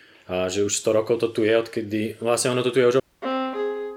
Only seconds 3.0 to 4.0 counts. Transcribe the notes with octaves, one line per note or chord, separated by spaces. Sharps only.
C4
G#4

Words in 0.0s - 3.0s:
A že už 100 rokov to tu je, odkedy, vlastne ono to tu je už